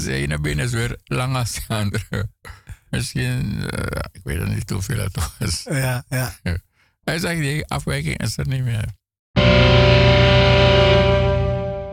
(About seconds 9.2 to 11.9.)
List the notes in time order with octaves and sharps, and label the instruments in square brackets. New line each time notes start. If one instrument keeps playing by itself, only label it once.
[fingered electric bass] F1 B1 A#2 [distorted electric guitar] F#3 C5 [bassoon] G3